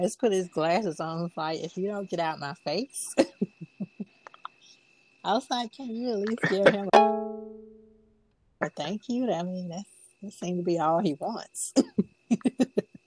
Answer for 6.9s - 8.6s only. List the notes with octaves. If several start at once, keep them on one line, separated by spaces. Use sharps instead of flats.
A3 G#4 G#5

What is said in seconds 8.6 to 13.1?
a thank you? I mean, that, that seemed to be all he wants.